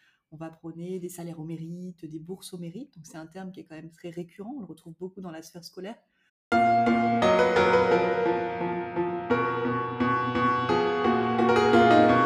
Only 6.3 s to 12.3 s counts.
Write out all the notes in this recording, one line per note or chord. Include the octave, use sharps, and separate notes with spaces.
A#2 F5
A#2 F5
F#3 D#5
B4
F#3 A#4
B4
F3 A#4
F3
F3
F3
B2 A#4
B2
B2
B2
F3 G#4
A#2 F#4
A#2 F#4
A#4
G#4
A#2 F4
D#4
B2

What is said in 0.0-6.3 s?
On va prôner des salaires au mérite, des bourses au mérite, donc c'est un terme qui est quand même très récurrent, on le retrouve beaucoup dans la sphère scolaire,